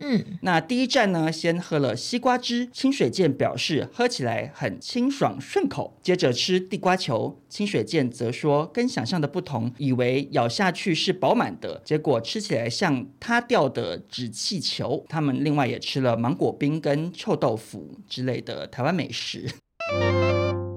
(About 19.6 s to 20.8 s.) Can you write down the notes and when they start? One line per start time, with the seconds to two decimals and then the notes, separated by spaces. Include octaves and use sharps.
19.80 E5
19.89 G2 F3 C4 D5
20.01 A#4
20.10 C5
20.22 E5
20.29 D5